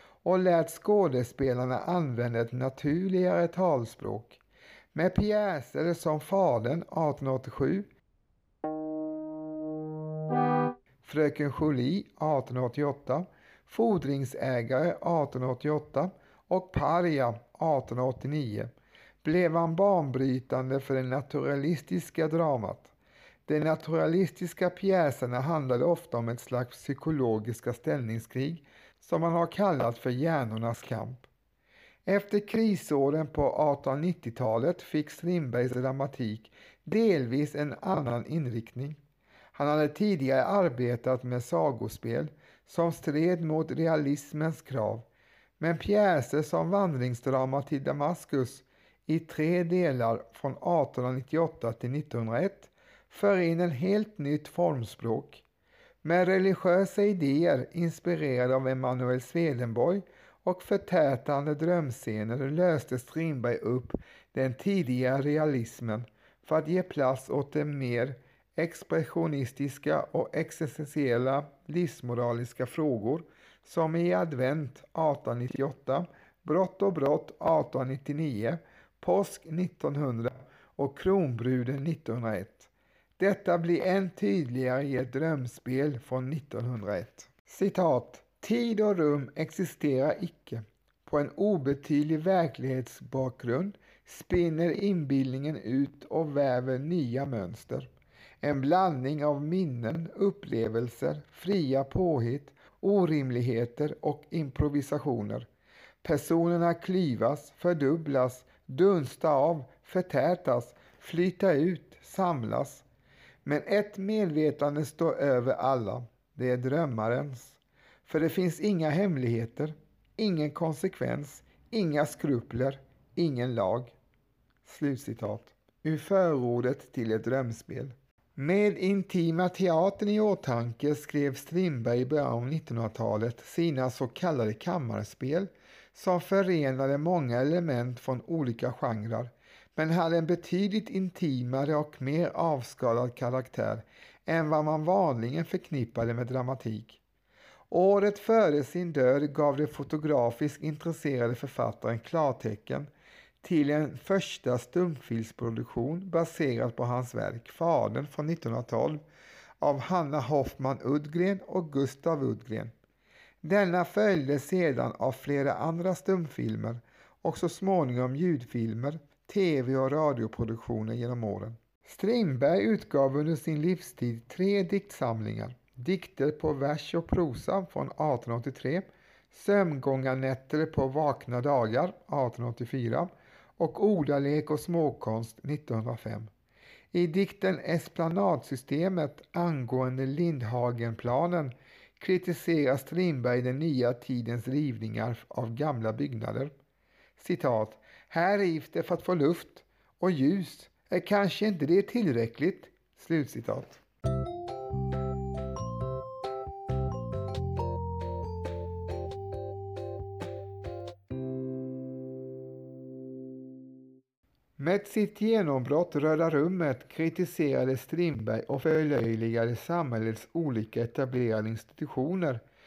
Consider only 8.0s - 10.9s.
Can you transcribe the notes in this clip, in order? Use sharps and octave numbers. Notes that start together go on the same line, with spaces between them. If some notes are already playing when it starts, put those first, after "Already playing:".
D#3
B3 G4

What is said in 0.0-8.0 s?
och lät skådespelarna använda ett naturligare talspråk. Med pjäser som Fadern 1887,